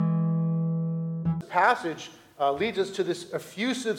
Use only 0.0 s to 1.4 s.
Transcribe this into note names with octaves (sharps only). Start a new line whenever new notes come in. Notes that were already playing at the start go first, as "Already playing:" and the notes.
Already playing: E3 G#3
E3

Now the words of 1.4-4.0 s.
passage uh, leads us to this effusive